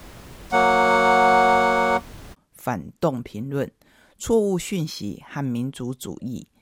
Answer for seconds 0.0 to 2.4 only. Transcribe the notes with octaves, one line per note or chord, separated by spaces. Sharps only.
F#3 A#3 F#5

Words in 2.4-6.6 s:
反动评论、错误讯息和民族主义。